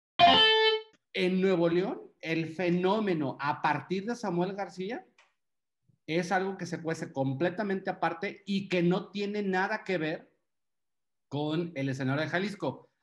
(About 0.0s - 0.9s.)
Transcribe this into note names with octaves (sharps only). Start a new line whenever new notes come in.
F4
C4
A4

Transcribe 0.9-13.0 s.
En Nuevo León, el fenómeno a partir de Samuel García es algo que se cuece completamente aparte y que no tiene nada que ver con el escenario de Jalisco.